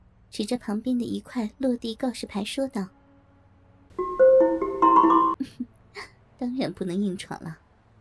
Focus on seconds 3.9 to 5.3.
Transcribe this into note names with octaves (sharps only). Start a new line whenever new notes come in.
F#4
C5
E4
G4
E4 A#5 C6
B5 C#6
E4
C6 D6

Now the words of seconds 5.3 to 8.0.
：“当然不能硬闯了，